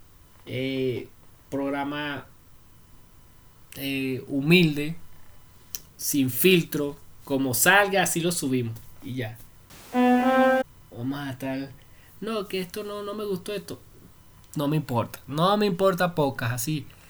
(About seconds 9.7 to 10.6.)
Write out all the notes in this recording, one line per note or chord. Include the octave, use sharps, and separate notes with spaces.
B3
C4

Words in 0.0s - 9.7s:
Eh, programa eh, humilde, sin filtro, como salga, así lo subimos. Y ya.